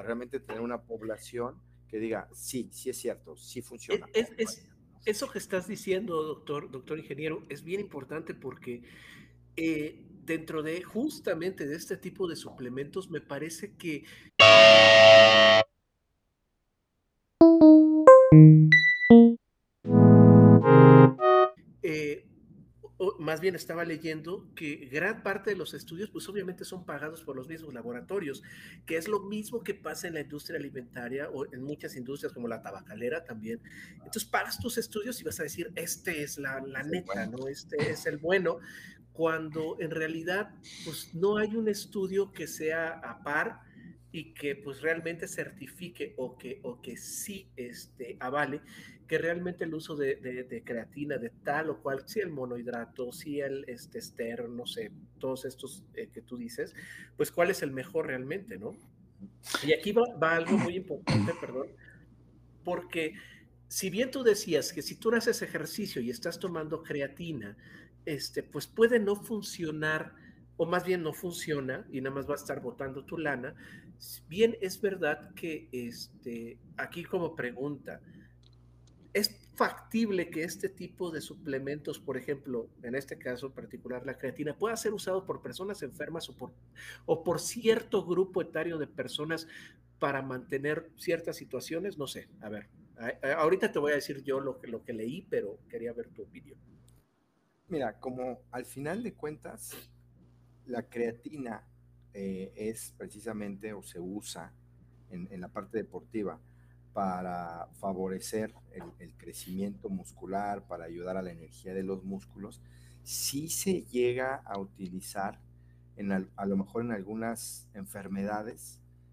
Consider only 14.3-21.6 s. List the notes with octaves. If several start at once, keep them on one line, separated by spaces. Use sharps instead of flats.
C#5 E5
E4
D#4
C5
D#3
B6
A#3
A2 E3 G#3 B3
C3 D#3 C4 G#4 A#4 C5
F#4 D#5